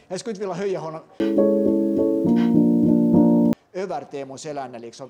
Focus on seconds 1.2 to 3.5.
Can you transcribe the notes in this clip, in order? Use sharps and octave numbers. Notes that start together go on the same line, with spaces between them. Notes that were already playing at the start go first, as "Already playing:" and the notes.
Already playing: G#3 C#4 E4 A4 C#5
G#3 C#4 E4 A4 C#5
G#3 C#4 E4 A4 C#5
G#3 C#4 E4 A4 C#5
F3 A#3 D4
F3 A#3 D4
F3 A#3 D4
F3 A#3 D4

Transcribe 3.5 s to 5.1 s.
över Teemu Selänne liksom.